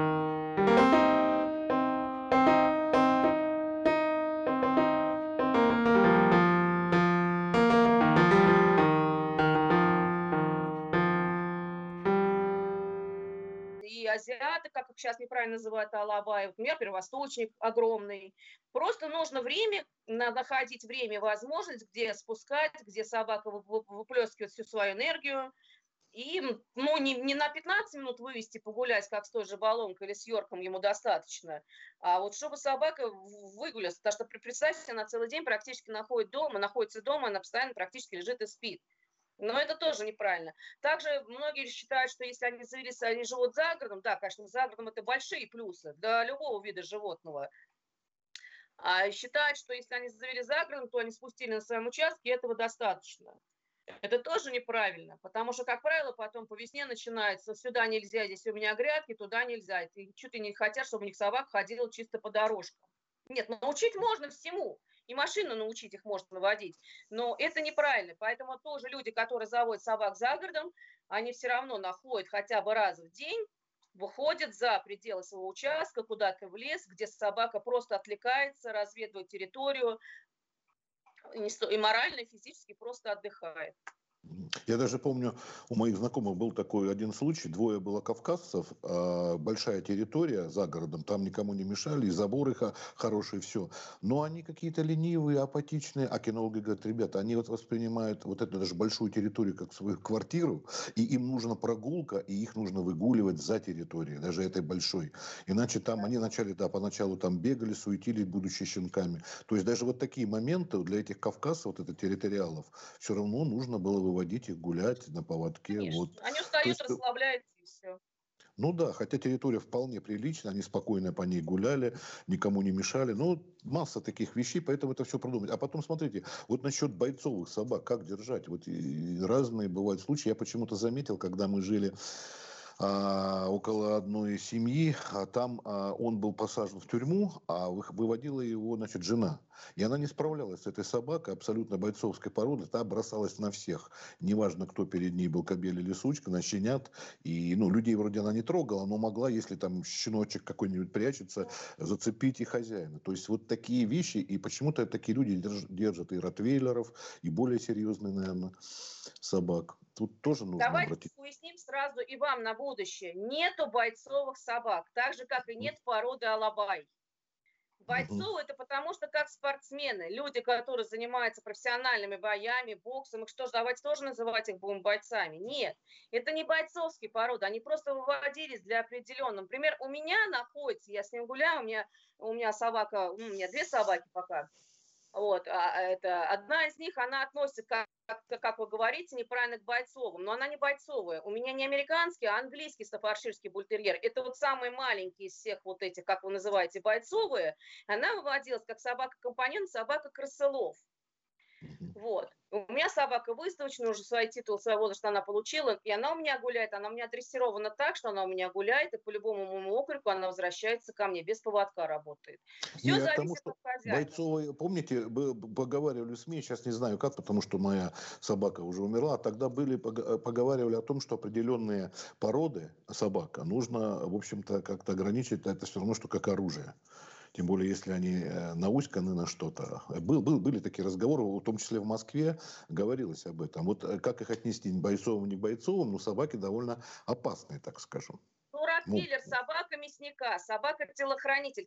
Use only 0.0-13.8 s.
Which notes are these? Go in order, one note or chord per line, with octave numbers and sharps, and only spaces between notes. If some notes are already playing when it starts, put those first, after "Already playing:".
Already playing: D#3
G3
A#3
C4
D#4
C4
C4
D#4
C4
D#4
D#4
C4
C4
D#4
C4
A#3
A#3
A#3
G3
F3
G3
F3
F3
A#3
A#3
A#3
D#3
F3
G3
F3
D#3
D#3
D#3
F3
D#3
F3
G3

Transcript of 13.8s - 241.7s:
И азиаты, как их сейчас неправильно называют, алабай, например, первосточник огромный. Просто нужно время, надо находить время, возможность, где спускать, где собака выплескивает всю свою энергию, и ну, не, не на 15 минут вывести погулять, как с той же баллонкой или с Йорком ему достаточно, а вот чтобы собака выгулялась, потому что представьте, она целый день практически находит дома, находится дома, она постоянно практически лежит и спит. Но это тоже неправильно. Также многие считают, что если они завелись, они живут за городом, да, конечно, за городом это большие плюсы для любого вида животного. А считают, что если они завели за городом, то они спустили на своем участке, этого достаточно. Это тоже неправильно, потому что, как правило, потом по весне начинается, сюда нельзя, здесь у меня грядки, туда нельзя. И чуть ли не хотят, чтобы у них собака ходила чисто по дорожкам. Нет, научить можно всему. И машину научить их можно водить. Но это неправильно. Поэтому тоже люди, которые заводят собак за городом, они все равно находят хотя бы раз в день, выходят за пределы своего участка, куда-то в лес, где собака просто отвлекается, разведывает территорию, и морально, и физически просто отдыхает. Я даже помню, у моих знакомых был такой один случай. Двое было кавказцев, а, большая территория за городом, там никому не мешали, и заборы хорошие, все. Но они какие-то ленивые, апатичные. А кинологи говорят, ребята, они вот воспринимают вот эту даже большую территорию как свою квартиру, и им нужна прогулка, и их нужно выгуливать за территорией, даже этой большой. Иначе там они начали, да, поначалу там бегали, суетились, будучи щенками. То есть даже вот такие моменты для этих кавказцев, вот это территориалов, все равно нужно было выводить их гулять на поводке. Вот. Они устают, есть, расслабляются и все. Ну да, хотя территория вполне приличная, они спокойно по ней гуляли, никому не мешали. Ну, масса таких вещей, поэтому это все продумать. А потом, смотрите, вот насчет бойцовых собак, как держать? Вот разные бывают случаи. Я почему-то заметил, когда мы жили около одной семьи, а там а, он был посажен в тюрьму, а выводила его, значит, жена. И она не справлялась с этой собакой, абсолютно бойцовской породы, та бросалась на всех. Неважно, кто перед ней был, кобель или сучка, на щенят. И, ну, людей вроде она не трогала, но могла, если там щеночек какой-нибудь прячется, зацепить и хозяина. То есть вот такие вещи, и почему-то такие люди держат и ротвейлеров, и более серьезные, наверное, собак. Тут тоже нужно Давайте обратить. поясним сразу и вам на будущее. Нету бойцовых собак, так же, как и нет породы алабай. Бойцов это потому, что как спортсмены, люди, которые занимаются профессиональными боями, боксом, их что ж, давайте тоже называть их будем бойцами. Нет, это не бойцовские породы, они просто выводились для определенного. Например, у меня находится, я с ним гуляю, у меня, у меня собака, у меня две собаки пока, вот, а это, одна из них, она относится к как, как вы говорите, неправильно к бойцовым, но она не бойцовая. У меня не американский, а английский стафарширский бультерьер. Это вот самый маленький из всех вот этих, как вы называете, бойцовые. Она выводилась как собака-компаньон, собака-крысолов. Вот. У меня собака выставочная, уже свои титулы своего возраста она получила, и она у меня гуляет, она у меня дрессирована так, что она у меня гуляет, и по любому моему окрику она возвращается ко мне, без поводка работает. Все зависит тому, от хозяина. Бойцовые, помните, поговаривали в СМИ, сейчас не знаю как, потому что моя собака уже умерла, тогда были, поговаривали о том, что определенные породы собака нужно, в общем-то, как-то ограничить, это все равно, что как оружие тем более если они э, науськаны на что-то. Был, был, были такие разговоры, в том числе в Москве, говорилось об этом. Вот э, как их отнести, не бойцовым, не бойцовым, но собаки довольно опасные, так скажем. Ну, Ротвейлер, ну, собака мясника, собака-телохранитель.